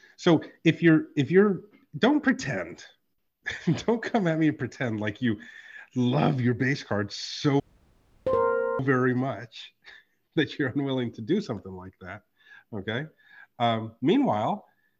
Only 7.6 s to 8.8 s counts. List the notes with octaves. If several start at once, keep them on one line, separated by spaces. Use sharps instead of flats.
C5
A#4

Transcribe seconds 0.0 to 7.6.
So if you're, if you're, don't pretend, don't come at me and pretend like you love your base card so